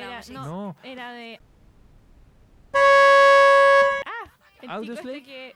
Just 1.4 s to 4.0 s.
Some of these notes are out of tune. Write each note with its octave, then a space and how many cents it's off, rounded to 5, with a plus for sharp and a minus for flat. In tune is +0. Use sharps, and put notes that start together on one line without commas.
C#5 +0 B5 +0